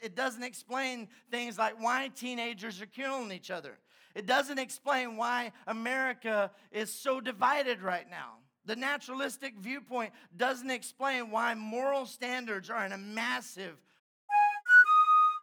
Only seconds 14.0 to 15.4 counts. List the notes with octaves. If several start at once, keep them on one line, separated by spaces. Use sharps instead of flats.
G#5
F#6
D#6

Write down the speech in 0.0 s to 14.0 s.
It doesn't explain things like why teenagers are killing each other. It doesn't explain why America is so divided right now. The naturalistic viewpoint doesn't explain why moral standards are in a massive